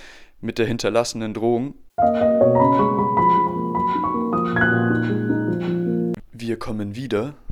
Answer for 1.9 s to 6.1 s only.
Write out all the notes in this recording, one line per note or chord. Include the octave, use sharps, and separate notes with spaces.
F5
A#3 D#5
A#3 D#5
B2 C#5
A#5
C#3 B5
G#3 C#6
G#3 B5
F3 B5
F3
B5
A#3
F#3 B5
D#4
C#6
A#3
F3 D#6
A#2 G#6
F#6
A#2
D#4
G#3
D#4
F3
F3
A#3